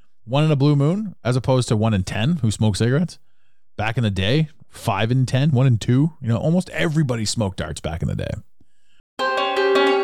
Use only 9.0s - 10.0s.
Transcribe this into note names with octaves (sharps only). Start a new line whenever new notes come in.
G4 C5
C#4
G4
C#4
C#5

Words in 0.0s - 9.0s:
One in a blue moon, as opposed to one in 10 who smoke cigarettes? Back in the day, five in 10, one in two. You know, almost everybody smoked darts back in the day.